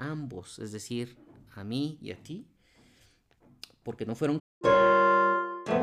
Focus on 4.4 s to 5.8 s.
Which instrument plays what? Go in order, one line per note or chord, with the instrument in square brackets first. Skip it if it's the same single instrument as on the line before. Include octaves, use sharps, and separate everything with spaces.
[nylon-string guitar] G3 A#4 C#5 [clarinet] F4
[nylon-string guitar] F2 A3 B3